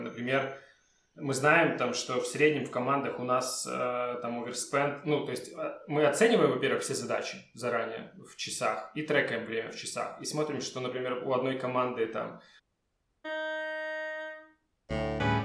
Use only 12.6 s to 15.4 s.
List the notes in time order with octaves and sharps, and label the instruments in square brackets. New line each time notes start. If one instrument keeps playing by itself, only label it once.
[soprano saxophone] D#4
[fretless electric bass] D2 [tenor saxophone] A2
[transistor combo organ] A2 G3 G#4 [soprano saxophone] C#4 [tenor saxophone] B4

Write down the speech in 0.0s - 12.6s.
Например, мы знаем, там, что в среднем в командах у нас э, там оверспенд, ну, то есть э, мы оцениваем, во-первых, все задачи заранее в часах и трекаем время в часах. И смотрим, что, например, у одной команды там